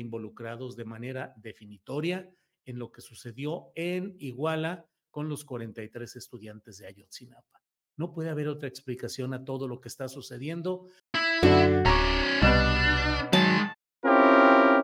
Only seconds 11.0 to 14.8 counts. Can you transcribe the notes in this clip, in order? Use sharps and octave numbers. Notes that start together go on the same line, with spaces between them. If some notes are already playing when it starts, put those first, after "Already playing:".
E4
F#2 D3 D4 F#4
D1 C#4 D5 A#5 C#6
C2 B2 G3 B3 D4
D#3 F#3 G#3 A5
C4 C#4 E4 F4 G4 A#4